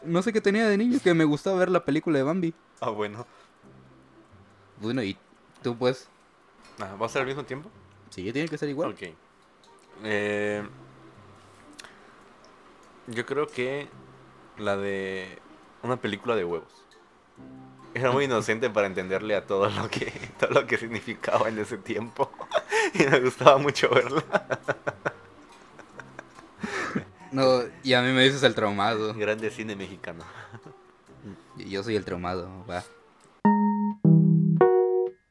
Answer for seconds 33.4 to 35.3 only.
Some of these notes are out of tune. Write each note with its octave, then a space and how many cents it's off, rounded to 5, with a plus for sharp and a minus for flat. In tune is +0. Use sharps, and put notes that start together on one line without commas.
G#3 +0 A#5 -15
E3 -30 G3 +0
F#4 +0 A#4 +30